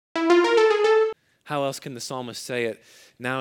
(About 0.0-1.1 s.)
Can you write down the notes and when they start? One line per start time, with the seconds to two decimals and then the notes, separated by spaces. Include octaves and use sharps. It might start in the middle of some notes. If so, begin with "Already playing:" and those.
0.15 E4
0.30 F4
0.44 A#4
0.57 A4
0.70 G#4
0.84 A4